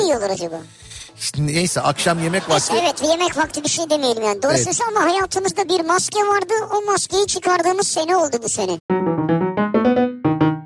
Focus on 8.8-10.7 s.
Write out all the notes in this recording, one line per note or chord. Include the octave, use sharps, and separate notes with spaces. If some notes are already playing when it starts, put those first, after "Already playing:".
F#3
F#3
E3
D#3
E3
F#3
G#3
A3
B3
B3
D#3
D#3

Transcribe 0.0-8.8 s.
mi yiyorlar acaba? Neyse akşam yemek vakti. Neyse evet yemek vakti bir şey demeyelim yani. Doğrusu Evet. ama hayatımızda bir maske vardı. O maskeyi çıkardığımız sene oldu bu sene.